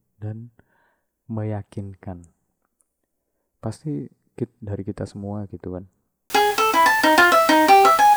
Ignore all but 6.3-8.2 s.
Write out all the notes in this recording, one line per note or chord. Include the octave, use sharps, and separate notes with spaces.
G#4
A4
E4
A5
D#4
F4
E5
D#4
G4
E5
G#5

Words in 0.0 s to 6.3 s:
dan meyakinkan. Pasti dari kita semua gitu kan.